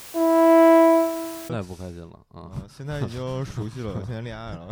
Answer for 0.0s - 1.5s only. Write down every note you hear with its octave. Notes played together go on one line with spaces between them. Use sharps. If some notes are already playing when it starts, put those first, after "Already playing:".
E4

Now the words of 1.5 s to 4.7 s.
现在不开心了啊！现在已经熟悉了， 现在恋爱了。